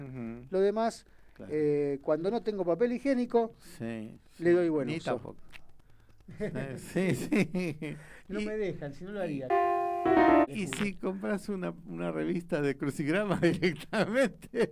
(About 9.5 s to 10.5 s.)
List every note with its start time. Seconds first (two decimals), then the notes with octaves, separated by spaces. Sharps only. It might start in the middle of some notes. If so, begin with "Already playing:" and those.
Already playing: F4 G4
10.05 E4 F#4
10.17 D#4 F4
10.28 D4 E4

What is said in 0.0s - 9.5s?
Ujú. Lo demás, eh, cuando no tengo papel higiénico, Sí, le doy buen Ni uso. tampoco. Eh, sí, sí. no Y- me dejan, si no lo haría.